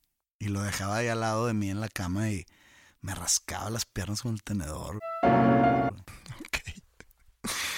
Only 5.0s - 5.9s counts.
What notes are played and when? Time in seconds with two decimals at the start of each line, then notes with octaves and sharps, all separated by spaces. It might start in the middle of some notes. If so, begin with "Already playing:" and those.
Already playing: E5
5.23 C2 A#2 F#3 A3 C#4 F5
5.63 F5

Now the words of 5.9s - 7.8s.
güey. Ok.